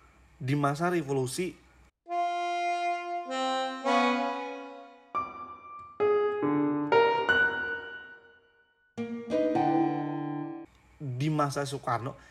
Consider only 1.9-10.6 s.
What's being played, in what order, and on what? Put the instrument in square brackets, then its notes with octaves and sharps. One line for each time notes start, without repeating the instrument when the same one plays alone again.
[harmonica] F4
C4
B3 C#4 F5
[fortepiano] D6
G#4
D3
A#4
F#6
[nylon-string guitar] A#3
D4 D#4 B4
[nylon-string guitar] D3 [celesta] E4 F#5 G5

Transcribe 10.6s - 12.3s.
di masa Soekarno